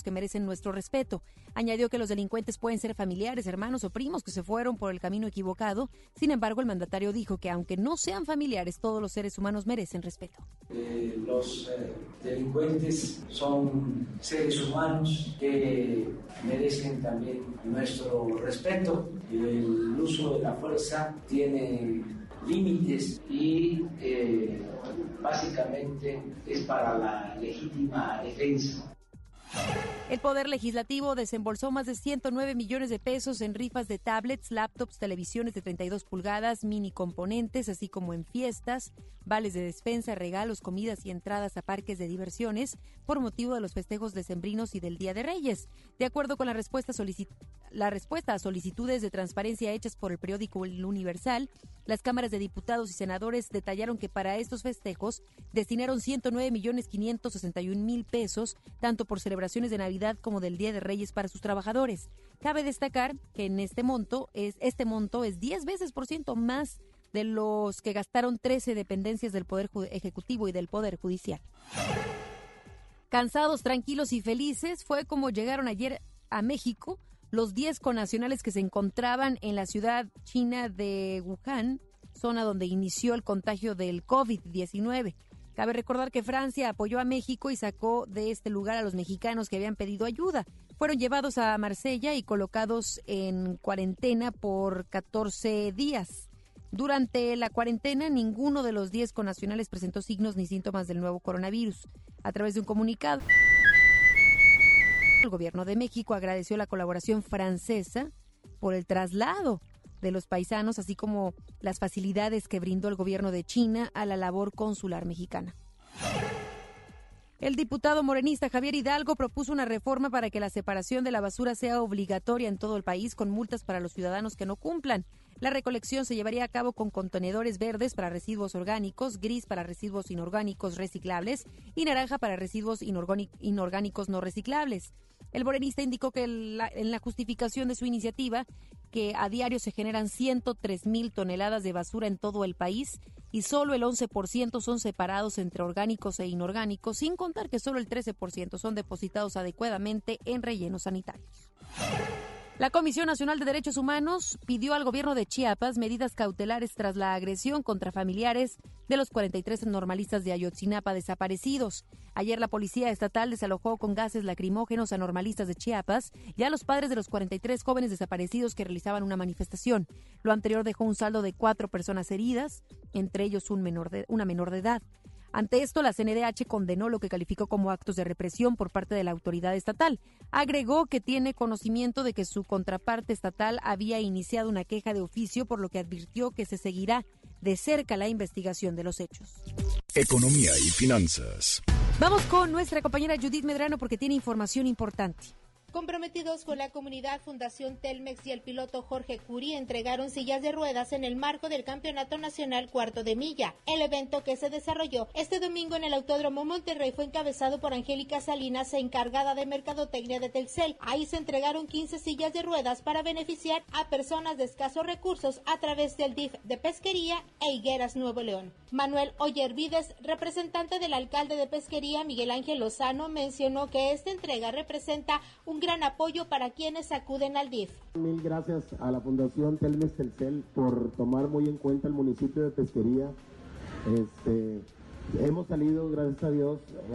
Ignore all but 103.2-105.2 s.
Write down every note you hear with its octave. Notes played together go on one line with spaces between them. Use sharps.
B6
G#6
B6
C#7
C#7
C#7
B6
C#7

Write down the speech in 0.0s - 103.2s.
que merecen nuestro respeto. Añadió que los delincuentes pueden ser familiares, hermanos o primos que se fueron por el camino equivocado. Sin embargo, el mandatario dijo que aunque no sean familiares, todos los seres humanos merecen respeto. Eh, los eh, delincuentes son seres humanos que merecen también nuestro respeto. El uso de la fuerza tiene límites y eh, básicamente es para la legítima defensa. El Poder Legislativo desembolsó más de 109 millones de pesos en rifas de tablets, laptops, televisiones de 32 pulgadas, mini componentes, así como en fiestas, vales de despensa, regalos, comidas y entradas a parques de diversiones por motivo de los festejos decembrinos y del Día de Reyes. De acuerdo con la respuesta, a solicitudes de transparencia hechas por el periódico El Universal, las cámaras de diputados y senadores detallaron que para estos festejos destinaron 109 millones 561 mil pesos, tanto por celebraciones de Navidad como del Día de Reyes para sus trabajadores. Cabe destacar que en este monto es este monto es 10 veces por ciento más de los que gastaron 13 dependencias del Poder Ejecutivo y del Poder Judicial. Cansados, tranquilos y felices fue como llegaron ayer a México los 10 conacionales que se encontraban en la ciudad china de Wuhan, zona donde inició el contagio del COVID-19. Cabe recordar que Francia apoyó a México y sacó de este lugar a los mexicanos que habían pedido ayuda. Fueron llevados a Marsella y colocados en cuarentena por 14 días. Durante la cuarentena, ninguno de los 10 conacionales presentó signos ni síntomas del nuevo coronavirus. A través de un comunicado,